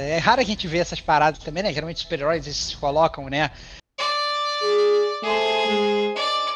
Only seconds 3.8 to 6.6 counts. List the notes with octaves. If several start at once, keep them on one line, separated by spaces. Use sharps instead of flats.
D5
G#4
A3 G#4 C5
G#3
D5 D#5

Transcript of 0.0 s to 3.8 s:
É raro a gente ver essas paradas também, né? Geralmente os super-heróis se colocam, né?